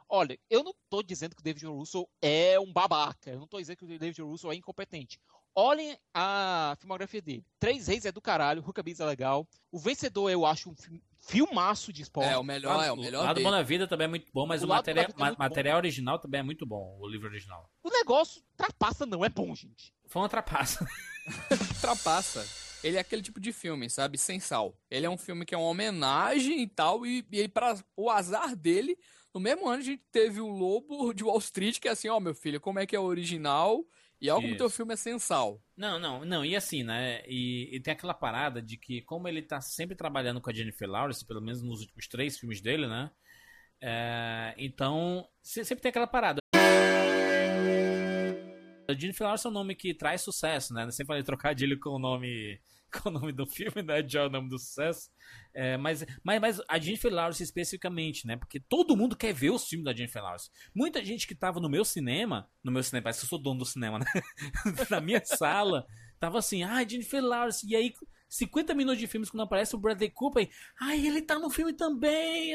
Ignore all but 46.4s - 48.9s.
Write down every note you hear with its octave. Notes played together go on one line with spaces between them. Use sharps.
F#2 E4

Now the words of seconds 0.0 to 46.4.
Olha, eu não tô dizendo que o David. Russell é um babaca, eu não tô dizendo que o David. Russell é incompetente. Olhem a filmografia dele. Três Reis é do caralho, Huckabees é legal. O Vencedor eu acho um fi- filmaço de esporte. É, o melhor, é o melhor Lado dele. Bom na Vida também é muito bom, mas O o, é ma- material original também é muito bom, o livro original. O negócio, trapaça não é bom, gente. Foi uma trapaça. ultrapassa. Ele é aquele tipo de filme, sabe? Sem sal. Ele é um filme que é uma homenagem e tal, e, e para o azar dele, no mesmo ano a gente teve o Lobo de Wall Street, que é assim, ó, meu filho, como é que é o original, e como Isso. teu filme é sem sal. Não, não, não, e assim, né? E, e tem aquela parada de que, como ele tá sempre trabalhando com a Jennifer Lawrence, pelo menos nos últimos três filmes dele, né? É, então, se- sempre tem aquela parada.